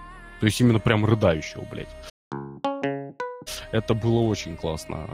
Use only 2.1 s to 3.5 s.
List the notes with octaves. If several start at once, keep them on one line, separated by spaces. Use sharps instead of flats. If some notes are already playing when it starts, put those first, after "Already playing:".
C#2
C#4
C#3
B4